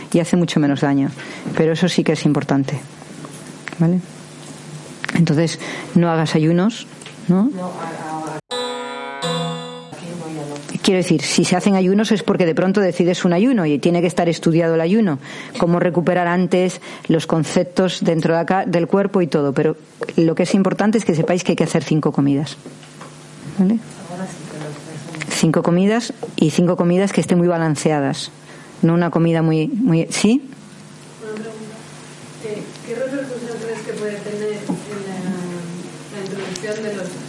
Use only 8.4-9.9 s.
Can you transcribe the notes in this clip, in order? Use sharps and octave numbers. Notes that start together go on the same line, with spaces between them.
C#3 B3
E3 B3 F5 C6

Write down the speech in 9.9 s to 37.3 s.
Quiero decir, si se hacen ayunos es porque de pronto decides un ayuno y tiene que estar estudiado el ayuno, cómo recuperar antes los conceptos dentro de acá del cuerpo y todo. Pero lo que es importante es que sepáis que hay que hacer cinco comidas. ¿Vale? Cinco comidas y cinco comidas que estén muy balanceadas. No una comida muy. muy ¿Sí? ¿Qué repercusión crees que puede tener introducción de los